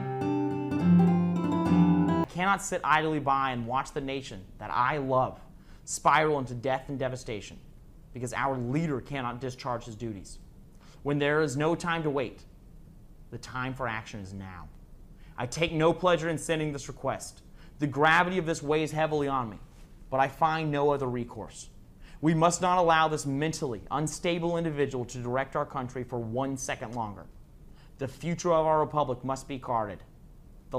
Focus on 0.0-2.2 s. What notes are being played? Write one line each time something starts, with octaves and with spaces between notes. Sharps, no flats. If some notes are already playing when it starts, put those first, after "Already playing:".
Already playing: C3 G3
D4
D4
D4
G2 F3 C4 E4
G4
F4
E4
D4
E4
F2 E3 G3 B3 D4
E4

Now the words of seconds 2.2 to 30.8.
cannot sit idly by and watch the nation that I love spiral into death and devastation because our leader cannot discharge his duties. When there is no time to wait, the time for action is now. I take no pleasure in sending this request. The gravity of this weighs heavily on me, but I find no other recourse. We must not allow this mentally unstable individual to direct our country for one second longer. The future of our republic must be guarded. The